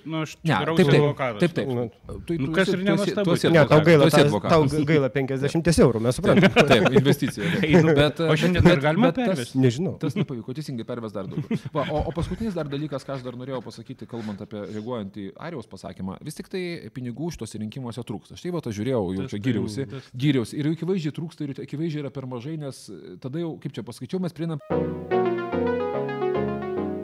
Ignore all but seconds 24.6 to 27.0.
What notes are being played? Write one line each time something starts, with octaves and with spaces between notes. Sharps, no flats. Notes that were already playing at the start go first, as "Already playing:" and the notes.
Already playing: D#5
F2 D#3 F#3 B3
B2 F#3 A#3 F#4
F4
F4
F#2 F3 B3 A#4
B4
G#4
C#3 G#3 B3
G#4
F#4
F2 C#3 G#3 F4
F4
F#4
F#2 D#3 G#3